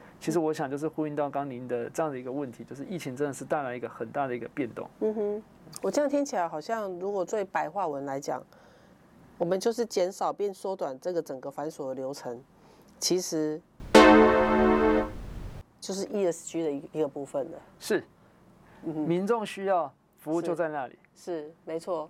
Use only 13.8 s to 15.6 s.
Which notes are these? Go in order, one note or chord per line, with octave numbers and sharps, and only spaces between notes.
A3 D#4 F#4 A4 C5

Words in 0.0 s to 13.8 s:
其实我想就是呼应到刚您的这样的一个问题，就是疫情真的是带来一个很大的一个变动。嗯哼，我这样听起来好像，如果最白话文来讲，我们就是减少并缩短这个整个繁琐的流程，其实